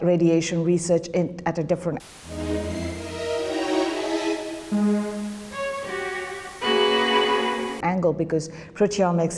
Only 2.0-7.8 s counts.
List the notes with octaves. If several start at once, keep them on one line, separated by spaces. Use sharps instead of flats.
E2 G#3 D#4
F2 E4 C7
A#4 D#5 E5
D#4 E4 F#4 C#5 G5 A#5
E4 G#4 D#5 E5 G#5 A5
G#3
C#5
F#4 G4
A#3 C#4 F#4 G#4 B4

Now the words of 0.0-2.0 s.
radiation research in, at a different